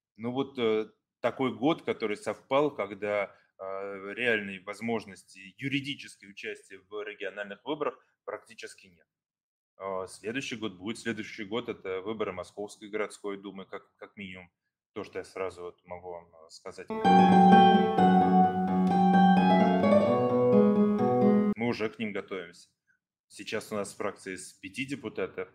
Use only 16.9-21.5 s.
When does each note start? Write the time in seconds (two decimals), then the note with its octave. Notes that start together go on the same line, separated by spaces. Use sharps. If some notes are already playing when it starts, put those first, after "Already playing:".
Already playing: A3
17.05 F#2 G5
17.19 G#5
17.28 F#3 G5
17.52 A3 G5
17.74 A3
17.97 F#2 F#5
18.21 F#2
18.44 F#2
18.67 F#2
18.90 F#3 G5
19.13 F#3 G5
19.36 F#2 G#5
19.50 E5
19.60 A3 F5
19.83 G#3 C#5
19.91 D5
20.01 C#5
20.06 B2
20.29 B2
20.52 G#3
20.75 G#3
20.98 B2
21.21 G#3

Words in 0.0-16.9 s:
Ну вот э, такой год, который совпал, когда э, реальной возможности юридической участия в региональных выборах практически нет. Э, следующий год будет, следующий год это выборы Московской городской думы, как, как минимум. То, что я сразу вот могу вам э, сказать.